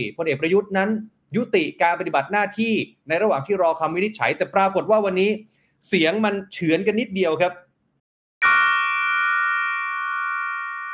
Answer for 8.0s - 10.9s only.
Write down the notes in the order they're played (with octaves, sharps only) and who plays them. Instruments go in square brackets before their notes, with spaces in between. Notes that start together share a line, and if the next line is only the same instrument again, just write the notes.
[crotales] C#6 D6 F6 F#6 A#6 D7